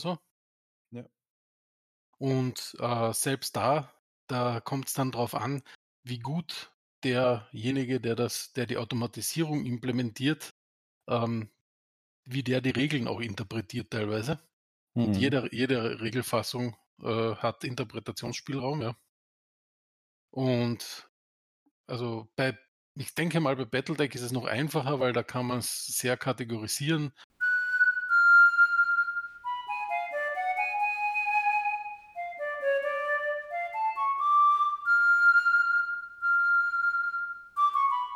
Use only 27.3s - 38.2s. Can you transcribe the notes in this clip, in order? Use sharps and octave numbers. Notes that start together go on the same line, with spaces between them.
F#6
F6
B5
G#5
F5
D5
F#5
G#5
G#5
F5
D5
C#5
D5
F5
A5
C#6
D6
F6
F6
D6
C#6
B5